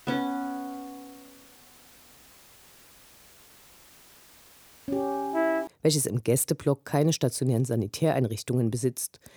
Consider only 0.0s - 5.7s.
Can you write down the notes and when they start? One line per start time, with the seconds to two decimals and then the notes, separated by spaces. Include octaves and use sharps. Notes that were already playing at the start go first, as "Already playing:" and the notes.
0.07 B3 C#4
4.88 C#4 G4
5.34 E4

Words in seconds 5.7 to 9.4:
welches im Gästeblock keine stationären Sanitäreinrichtungen besitzt,